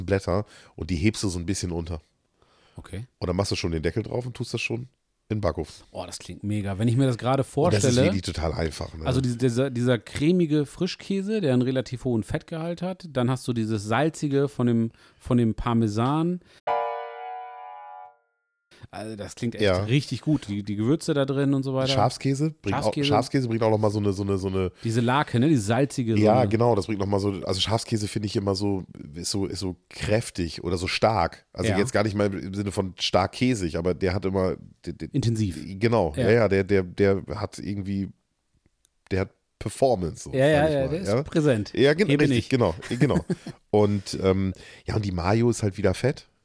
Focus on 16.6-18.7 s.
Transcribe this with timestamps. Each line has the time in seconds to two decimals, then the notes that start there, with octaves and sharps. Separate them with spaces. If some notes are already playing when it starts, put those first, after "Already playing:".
16.67 A#4 D5 F5 F#5 G#5 B5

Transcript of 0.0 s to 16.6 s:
Blätter und die hebst du so ein bisschen unter. Okay. Und dann machst du schon den Deckel drauf und tust das schon in Backofen. Oh, das klingt mega. Wenn ich mir das gerade Und das ist vorstelle. wirklich total einfach. Ne? Also diese- dieser, dieser cremige Frischkäse, der einen relativ hohen Fettgehalt hat. Dann hast du dieses salzige von dem, von dem Parmesan.